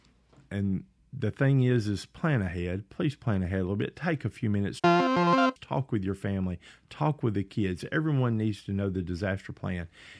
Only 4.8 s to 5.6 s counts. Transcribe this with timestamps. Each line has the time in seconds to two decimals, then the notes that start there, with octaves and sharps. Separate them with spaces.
4.84 F3 F4
4.99 C4
5.16 F3 C5
5.27 C5
5.33 C4 F5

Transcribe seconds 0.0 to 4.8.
Uh, and the thing is, is plan ahead. Please plan ahead a little bit. Take a few minutes.